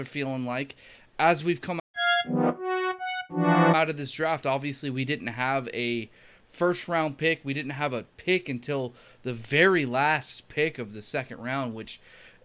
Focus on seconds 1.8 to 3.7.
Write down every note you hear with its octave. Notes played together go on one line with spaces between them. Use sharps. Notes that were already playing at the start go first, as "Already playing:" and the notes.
F5 G#6
D#3 F3 G3 B3
F#4
F#5
E3 F3 D4 F#4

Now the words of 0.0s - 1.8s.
feeling like as we've come